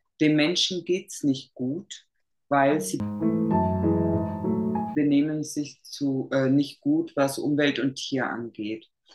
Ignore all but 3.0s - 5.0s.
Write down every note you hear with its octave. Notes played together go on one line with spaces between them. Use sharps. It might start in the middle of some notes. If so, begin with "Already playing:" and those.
Already playing: G#2
E3 A3
F#2 A5
E3 G#3
G#2
F#3 A3
G#5